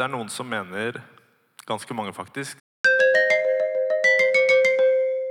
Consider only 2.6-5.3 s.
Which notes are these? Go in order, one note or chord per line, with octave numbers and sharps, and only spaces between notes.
C5 G6
C5 G#6
D#5 A#6
D#5 C7
C5
D#5
C5
D#5
C5 B6
C5 C7
C5 C#7
C5 C#7
C5 C7
C5